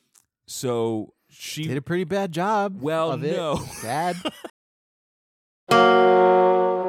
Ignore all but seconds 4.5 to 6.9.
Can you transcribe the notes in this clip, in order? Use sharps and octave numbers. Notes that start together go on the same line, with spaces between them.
F#3 A#3